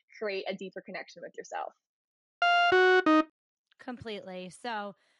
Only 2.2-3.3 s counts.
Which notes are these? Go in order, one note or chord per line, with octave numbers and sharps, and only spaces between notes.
F5
F#4
D#4